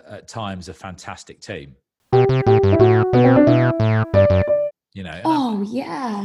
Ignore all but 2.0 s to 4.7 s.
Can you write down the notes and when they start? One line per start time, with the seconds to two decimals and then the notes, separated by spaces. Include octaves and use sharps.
2.13 B2 G4
2.29 C3
2.46 A2 G4
2.63 G2
2.72 E4
2.79 A2 F#4
3.13 B2 B3
3.24 C4
3.36 D4
3.47 B2 E4
3.80 A2
4.14 G2 D5
4.30 F#2
4.48 D5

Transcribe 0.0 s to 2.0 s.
at times a fantastic team.